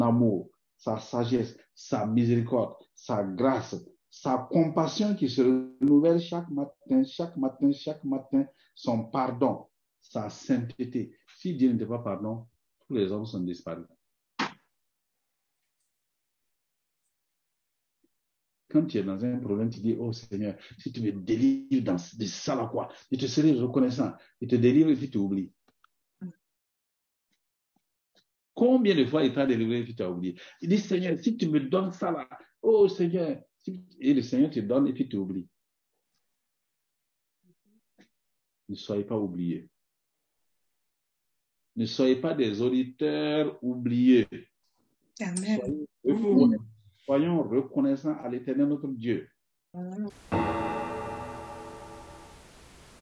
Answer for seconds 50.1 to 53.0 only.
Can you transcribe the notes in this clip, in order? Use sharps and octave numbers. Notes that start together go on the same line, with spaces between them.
B1 E2 A2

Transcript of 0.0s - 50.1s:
amour, sa sagesse, sa miséricorde, sa grâce, sa compassion qui se renouvelle chaque matin, chaque matin, chaque matin, son pardon, sa sainteté. Si Dieu ne te pas pardon, tous les hommes sont disparus. quand tu es dans un problème, tu dis, oh Seigneur, si tu me délivres de ça là, quoi, je te serai reconnaissant. Il te délivre et puis tu oublies. Combien de fois il t'a délivré et tu as oublié? Il dit, Seigneur, si tu me donnes ça là, oh Seigneur, et le Seigneur te donne et puis tu oublies. Ne soyez pas oubliés. Ne soyez pas des auditeurs oubliés. Amen. Soyons reconnaissants à l'éternel notre Dieu.